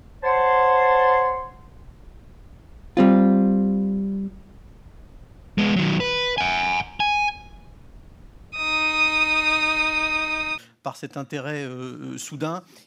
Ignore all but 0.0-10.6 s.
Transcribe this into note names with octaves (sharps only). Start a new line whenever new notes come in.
C5 C#5 F#5 A5 C6
G3 C4 F4
G#3 B3
D#3 F#3
B4
F#5 G#5
G#5
D#4 D#6